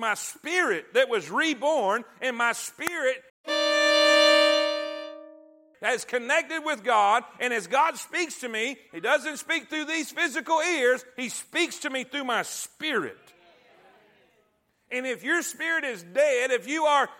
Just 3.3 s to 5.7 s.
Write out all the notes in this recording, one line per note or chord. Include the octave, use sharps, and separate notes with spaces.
D#4 D5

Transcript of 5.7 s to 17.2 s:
has connected with God. And as God speaks to me, He doesn't speak through these physical ears, He speaks to me through my spirit. And if your spirit is dead, if you are